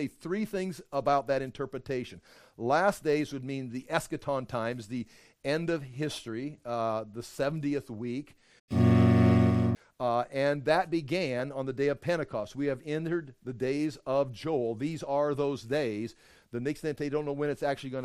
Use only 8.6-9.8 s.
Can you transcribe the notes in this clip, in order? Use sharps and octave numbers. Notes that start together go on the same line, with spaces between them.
F#2 A#2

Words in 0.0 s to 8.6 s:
three things about that interpretation. Last days would mean the eschaton times, the end of history, uh, the 70th week.